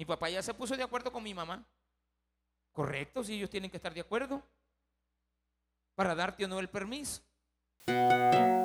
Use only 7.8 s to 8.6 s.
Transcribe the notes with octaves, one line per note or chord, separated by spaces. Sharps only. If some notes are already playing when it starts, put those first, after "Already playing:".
B2 F#5
F#5
F#3 A#3 E5